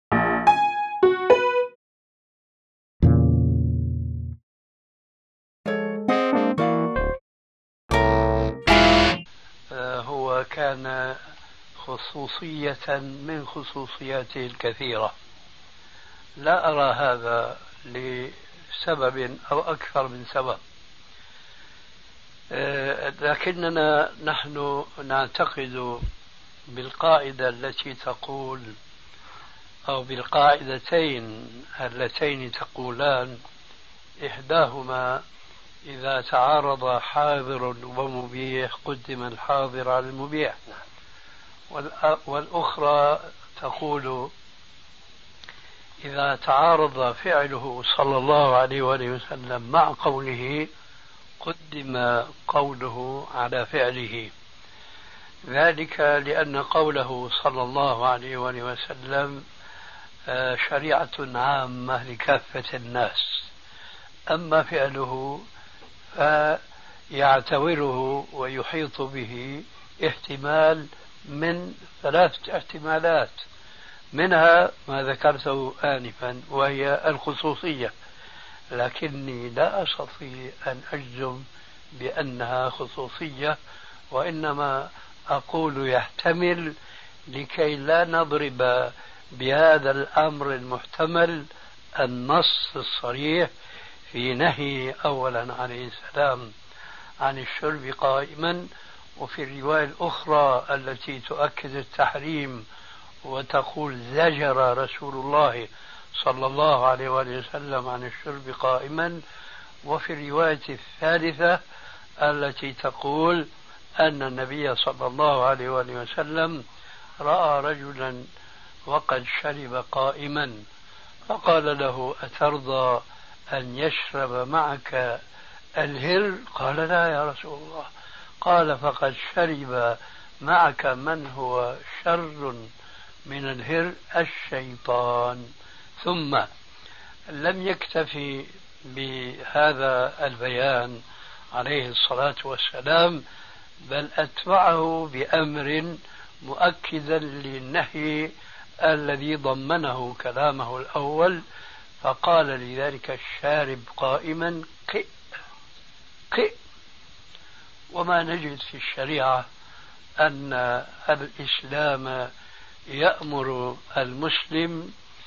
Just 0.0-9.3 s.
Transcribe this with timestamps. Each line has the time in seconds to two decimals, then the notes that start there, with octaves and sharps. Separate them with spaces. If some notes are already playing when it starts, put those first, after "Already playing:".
0.12 A#1
0.47 G#5
1.03 F#4
1.30 B4
3.02 E2 A#2 C#3
5.66 F3 G#3 A4 C#5
6.08 C4 G#4 D#5 F#5
6.33 G#3 A#3 C4 D4
6.58 E3 A#3 F#4 A#4 D5 F5 C#6
6.96 D1 C5
7.91 C2 A2 A#4 D6
8.68 E1 E3 F#3 G#3 E4 F4 G#4 F5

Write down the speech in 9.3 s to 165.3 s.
آه، هو كان خصوصية من خصوصياته الكثيرة. لا أرى هذا لسبب أو أكثر من سبب. آه، لكننا نحن نعتقد بالقاعدة التي تقول أو بالقاعدتين اللتين تقولان إحداهما إذا تعارض حاضر ومبيح قدم الحاضر على المبيح. والأخرى تقول إذا تعارض فعله صلى الله عليه وآله وسلم مع قوله قدم قوله على فعله. ذلك لأن قوله صلى الله عليه وآله وسلم شريعة عامة لكافة الناس. أما فعله فيعتبره ويحيط به احتمال من ثلاثة احتمالات. منها ما ذكرته آنفا وهي الخصوصية. لكني لا أستطيع أن أجزم بأنها خصوصية وإنما أقول يحتمل لكي لا نضرب بهذا الأمر المحتمل النص الصريح في نهي أولا عليه السلام عن الشرب قائما وفي الرواية الأخرى التي تؤكد التحريم وتقول زجر رسول الله صلى الله عليه وآله وسلم عن الشرب قائما. وفي الرواية الثالثة التي تقول أن النبي صلى الله عليه وآله وسلم رأى رجلا وقد شرب قائما فقال له أترضى أن يشرب معك الهر قال لا يا رسول الله. قال فقد شرب معك من هو شر من الهر الشيطان. ثم لم يكتفي بهذا البيان عليه الصلاة والسلام بل أتبعه بأمر مؤكدا للنهي الذي ضمنه كلامه الأول فقال لذلك الشارب قائما قئ وما نجد في الشريعة أن الإسلام يأمر المسلم